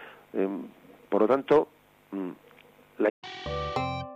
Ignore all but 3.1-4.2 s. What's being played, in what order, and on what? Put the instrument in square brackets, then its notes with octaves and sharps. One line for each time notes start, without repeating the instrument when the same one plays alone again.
[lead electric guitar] F#4 G4
[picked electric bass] D2 [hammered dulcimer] D5
[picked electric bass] F2 C3 [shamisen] C4 [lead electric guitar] G5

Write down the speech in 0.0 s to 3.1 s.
Em, por lo tanto, mm, la